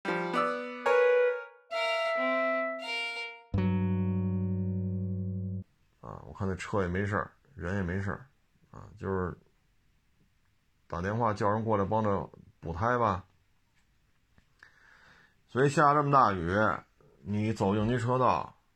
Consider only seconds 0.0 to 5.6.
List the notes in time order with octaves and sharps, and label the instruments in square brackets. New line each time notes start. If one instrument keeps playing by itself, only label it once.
[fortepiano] F3 G3
B3 D5 E6
[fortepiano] A#4 C#5 G#5 [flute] B4
[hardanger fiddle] A#4 F5 [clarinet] E5
[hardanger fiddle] C4
A#4 F5
[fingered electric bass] G2 F#3